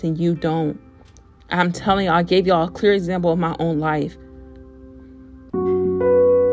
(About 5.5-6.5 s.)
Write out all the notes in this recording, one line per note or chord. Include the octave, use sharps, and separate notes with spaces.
F#2 F#4
F#3
B4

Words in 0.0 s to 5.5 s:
and you don't. I'm telling you, I gave y'all a clear example of my own life.